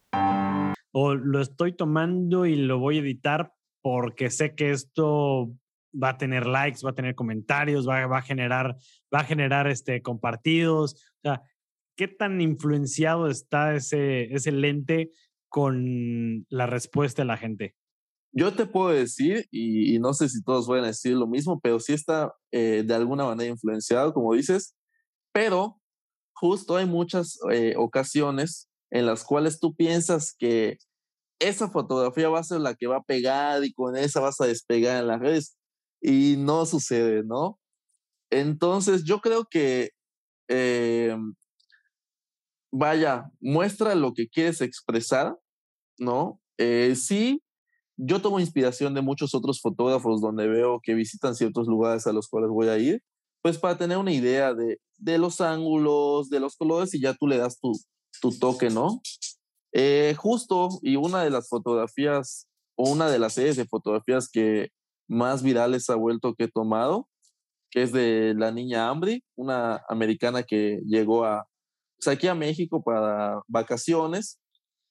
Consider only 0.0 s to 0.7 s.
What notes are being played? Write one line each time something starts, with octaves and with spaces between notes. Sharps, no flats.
G2 G5
G2
D3